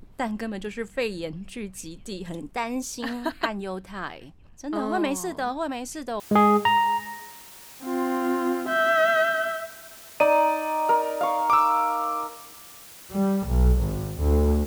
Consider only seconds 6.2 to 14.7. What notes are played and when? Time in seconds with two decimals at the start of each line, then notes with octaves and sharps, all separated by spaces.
6.31 G#3 G#4
6.65 A#5
7.84 C4 F4
8.69 E5 G6
10.20 D#4 D5 D#7
10.89 A#4
11.21 F5 C#6
11.50 D6 E6
13.11 G3
13.46 B1
13.80 G#1
14.22 D2